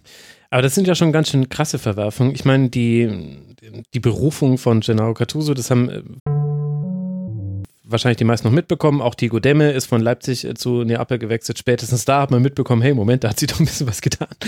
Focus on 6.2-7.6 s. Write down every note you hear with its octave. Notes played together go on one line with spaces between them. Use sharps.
D3
F#3
A2
G2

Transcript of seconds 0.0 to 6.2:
Aber das sind ja schon ganz schön krasse Verwerfungen. Ich meine, die, die Berufung von Gennaro Gattuso, das haben äh,